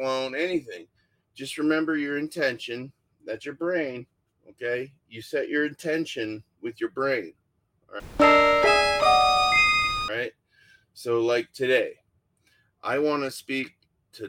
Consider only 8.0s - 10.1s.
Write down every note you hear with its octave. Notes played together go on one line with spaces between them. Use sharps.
D4 A#4 D5 D#5 A5 E6 C7
G#4 E5 G#5 B6 E7
D#5 F#5 D6 D#6
C7 D#7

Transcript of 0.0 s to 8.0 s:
loan, anything, just remember your intention. That's your brain. Okay, you set your intention with your brain. All